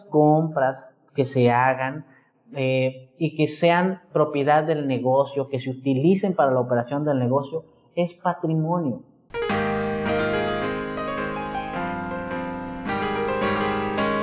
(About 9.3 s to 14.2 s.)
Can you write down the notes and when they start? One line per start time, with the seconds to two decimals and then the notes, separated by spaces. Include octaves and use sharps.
9.34 A#4
9.42 G#4
9.49 G#2 D#3 A#3 D#4 G4
10.05 G#2 D#3 A#3 D#4 A#4
10.19 F4
10.33 G#4
10.47 G#4
10.61 D#3 G#3 C4
10.97 D#5
11.07 C#5
11.17 D#3 G#3 C4 C5
11.36 G#5
11.55 G5
11.73 G2 F3 C4 F5
12.11 C5
12.30 G2 F3 C4
12.85 G#2 D#3 G3 G4
13.02 G#4
13.15 A#4
13.28 C5
13.41 G#2 D#3 G3 C#5
13.56 G4
13.60 G#4
13.98 D#3 G#3 C#4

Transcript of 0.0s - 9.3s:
compras, que se hagan eh, y que sean propiedad del negocio, que se utilicen para la operación del negocio, es patrimonio.